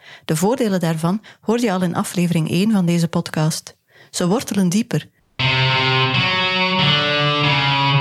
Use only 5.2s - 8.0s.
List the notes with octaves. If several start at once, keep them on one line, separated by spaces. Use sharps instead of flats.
C3
C3
F#3
D3
C#3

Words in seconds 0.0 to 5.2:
De voordelen daarvan hoorde je al in aflevering 1 van deze podcast. Ze wortelen dieper